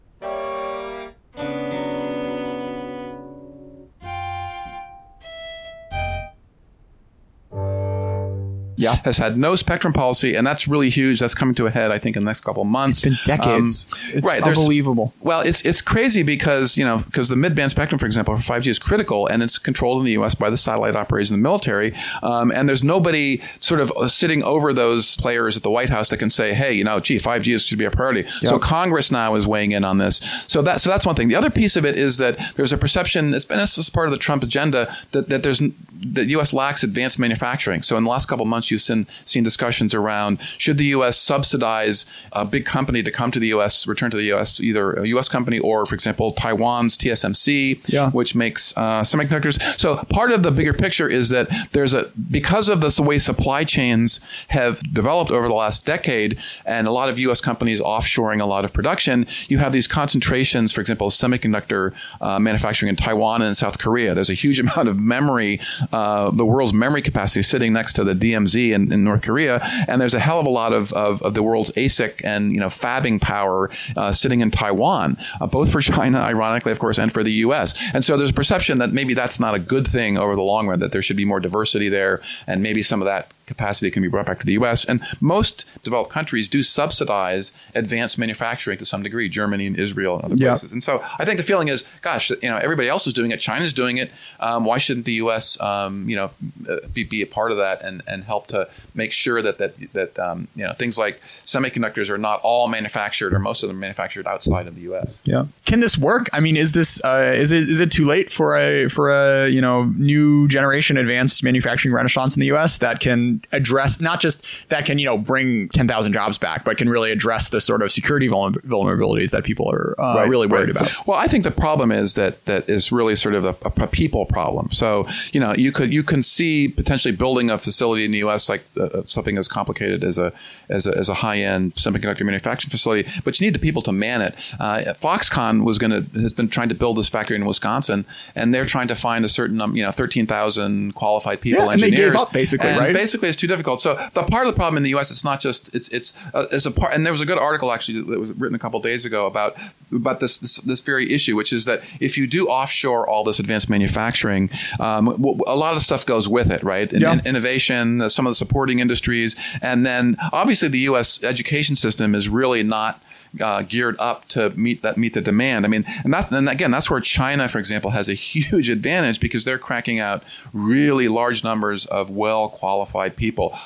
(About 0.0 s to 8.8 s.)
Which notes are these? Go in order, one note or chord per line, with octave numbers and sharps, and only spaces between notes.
G3 A#3 C#5 D5 E5 G5
C#3 B3 D4
F#3
F#2 F4 G5
D#4
E5
F1 D#2 D#5 G5
G2 A4 D5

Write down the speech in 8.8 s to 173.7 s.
Yeah. has had no spectrum policy, and that's really huge. That's coming to a head, I think, in the next couple of months. It's been decades. It's there's- unbelievable. Well, it's it's crazy because you know because the mid-band spectrum, for example, for 5G is critical, and it's controlled in the U.S. by the satellite operators in the military. Um, and there's nobody sort of sitting over those players at the White House that can say, hey, you know, gee, 5G is should be a priority. So Congress now is weighing in on this. So that so that's one thing. The other piece of it is that there's a perception. It's been as part of the Trump agenda that, that there's the U.S. lacks advanced manufacturing. So in the last couple of months, you've seen, seen discussions around should the U.S. subsidize a big company to come to the U.S., return to the U.S., either a U.S. company or, for example, Taiwan's TSMC, Yeah. which makes uh, semiconductors. So part of the bigger picture is that there's a because of the way supply chains have developed over the last decade, and a lot of U.S. companies offshoring a lot of production, you have these concentrations. For example, semiconductor uh, manufacturing in Taiwan and South Korea. There's a huge amount of memory, uh, the world's memory capacity sitting next to the DMZ in, in North Korea, and there's a hell of a lot of, of, of the world's ASIC and you know fabbing power uh, sitting in Taiwan, uh, both for China, ironically, of course, and for the U.S. And so there's a perception that maybe that's not a good thing over the long run. That there should be more diversity there, and maybe some of that capacity can be brought back to the U.S. And most developed countries do subsidize advanced manufacturing to some degree, Germany and Israel and other places. And so I think the feeling is, gosh, you know, everybody else is doing it. China's doing it. Um, why shouldn't the U.S. Um, you know uh, be, be a part of that and, and help to make sure that that that um, you know things like semiconductors are not all manufactured or most of them manufactured outside of the U.S. Yeah. Can this work? I mean, is this uh, is it is it too late for a for a you know new generation advanced manufacturing renaissance in the U.S. that can address not just that can you know bring ten thousand jobs back, but can really address the sort of security vulner- vulnerabilities that people are uh, Right, really worried right. about? Well, I think the problem is that that is really sort of a, a people problem. So you know, you could you can see potentially building a facility in the U.S. like uh, something as complicated as a as a, as a high end semiconductor manufacturing facility, but you need the people to man it. Uh, Foxconn was going to has been trying to build this factory in Wisconsin, and they're trying to find a certain um, you know thirteen thousand qualified people, Yeah, and they engineers. gave up, basically, And right? Basically, it's too difficult. So the part of the problem in the U.S. it's not just it's it's uh, it's a part. And there was a good article actually that was written a couple days ago about about this, this this very issue, which is that if you do offshore all this advanced manufacturing, um, w- a lot of stuff goes with it, right? In, Yeah. in- innovation, uh, some of the supporting industries, and then obviously the U.S. education system is really not. Uh, geared up to meet that meet the demand. I mean, and that and again, that's where China, for example, has a huge advantage because they're cracking out really large numbers of well qualified people.